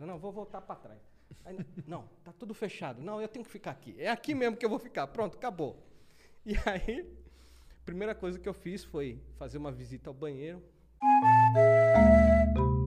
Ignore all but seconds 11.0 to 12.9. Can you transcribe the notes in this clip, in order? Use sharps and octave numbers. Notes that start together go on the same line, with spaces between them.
C4 G#5
A#2 A5
G#4 E5
D2 G#3 A#3
C3 G4 B5